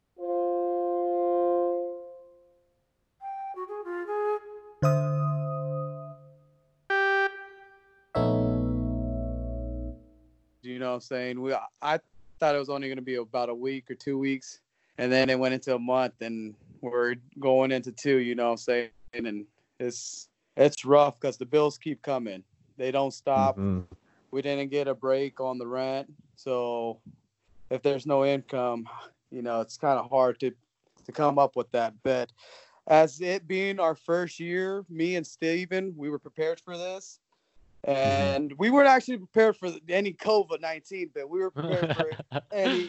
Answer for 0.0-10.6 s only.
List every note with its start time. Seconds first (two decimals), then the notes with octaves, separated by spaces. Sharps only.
0.20 F4 C5
3.21 G5
3.55 F#4
3.68 G#4
3.84 F4
4.07 G#4
4.82 D3 C5 E5 D#6
6.90 G4
8.15 A#1 A3 B3 D#4 C#5 E5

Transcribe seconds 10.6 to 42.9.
You know what I'm saying? We I thought it was only going to be about a week or two weeks, and then it went into a month, and we're going into two. You know what I'm saying? And it's it's rough because the bills keep coming. They don't stop. Mhm. We didn't get a break on the rent, so if there's no income, you know, it's kind of hard to to come up with that. But as it being our first year, me and Steven, we were prepared for this. And we weren't actually prepared for any COVID nineteen, but we were prepared for any